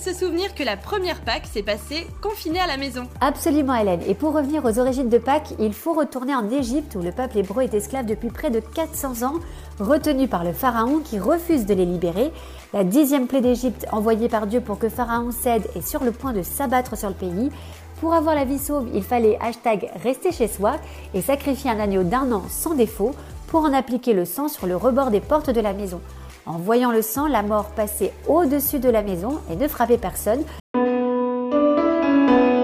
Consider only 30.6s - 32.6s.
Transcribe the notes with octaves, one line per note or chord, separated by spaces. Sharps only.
B3
D4
E4
C#4
B3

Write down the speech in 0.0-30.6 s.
de se souvenir que la première Pâques s'est passée confinée à la maison. Absolument Hélène. Et pour revenir aux origines de Pâques, il faut retourner en Égypte où le peuple hébreu est esclave depuis près de 400 ans, retenu par le pharaon qui refuse de les libérer. La dixième plaie d'Égypte envoyée par Dieu pour que Pharaon cède est sur le point de s'abattre sur le pays. Pour avoir la vie sauve, il fallait hashtag rester chez soi et sacrifier un agneau d'un an sans défaut pour en appliquer le sang sur le rebord des portes de la maison. En voyant le sang, la mort passait au-dessus de la maison et ne frappait personne,